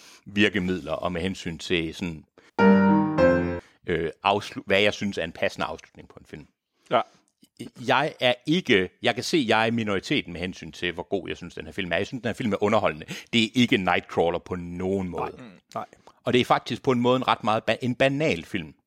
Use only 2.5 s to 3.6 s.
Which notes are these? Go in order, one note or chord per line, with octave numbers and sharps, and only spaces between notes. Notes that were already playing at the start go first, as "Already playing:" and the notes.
G2 A#4
D#3
F2 C5